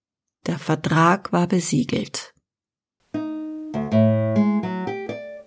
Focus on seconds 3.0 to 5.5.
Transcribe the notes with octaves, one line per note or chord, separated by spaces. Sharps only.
D#4
D2
A2
G#3
F#3
G4
D5